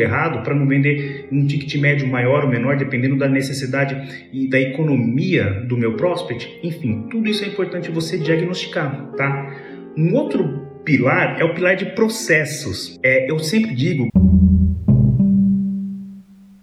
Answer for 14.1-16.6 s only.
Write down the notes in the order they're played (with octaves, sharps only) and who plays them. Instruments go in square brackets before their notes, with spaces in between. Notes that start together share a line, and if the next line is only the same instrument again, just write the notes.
[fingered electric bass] G#1 E2 F#3 G3
A1 C3 G#3
G3